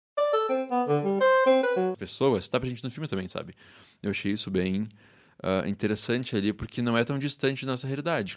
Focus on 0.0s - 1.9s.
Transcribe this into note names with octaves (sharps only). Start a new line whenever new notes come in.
D5
A4
C4
B3
D3
G3
C5
C4
B4
F#3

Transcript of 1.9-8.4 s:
pessoas, tá presente no filme também, sabe? Eu achei isso bem uh, interessante ali, porque não é tão distante da nossa realidade.